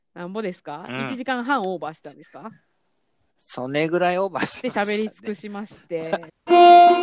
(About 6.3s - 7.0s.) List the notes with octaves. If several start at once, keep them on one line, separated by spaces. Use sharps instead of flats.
F4